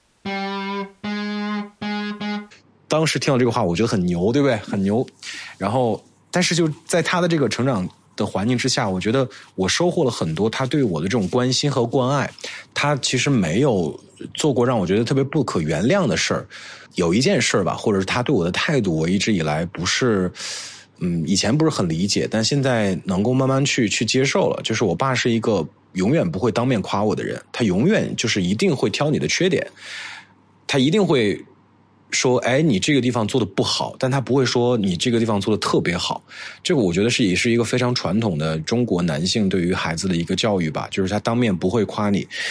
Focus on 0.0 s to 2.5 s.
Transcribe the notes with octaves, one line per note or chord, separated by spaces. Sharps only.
G3
G#3
G#3
G#3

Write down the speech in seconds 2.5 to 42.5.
当时听到这个话，我觉得很牛，对不对？很牛。然后，但是就在他的这个成长的环境之下，我觉得我收获了很多他对我的这种关心和关爱。他其实没有做过让我觉得特别不可原谅的事儿。有一件事儿吧，或者是他对我的态度，我一直以来不是，嗯，以前不是很理解，但现在能够慢慢去去接受了。就是我爸是一个永远不会当面夸我的人，他永远就是一定会挑你的缺点，他一定会。说，哎，你这个地方做的不好，但他不会说你这个地方做的特别好。这个我觉得是也是一个非常传统的中国男性对于孩子的一个教育吧，就是他当面不会夸你。